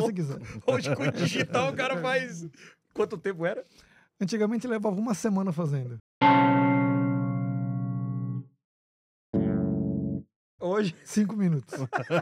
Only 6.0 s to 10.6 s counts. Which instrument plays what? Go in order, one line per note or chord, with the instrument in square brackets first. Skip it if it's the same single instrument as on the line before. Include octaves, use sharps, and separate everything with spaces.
[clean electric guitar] B1 C#3 C#4 C5 A5
[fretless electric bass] C#2 F#2 A2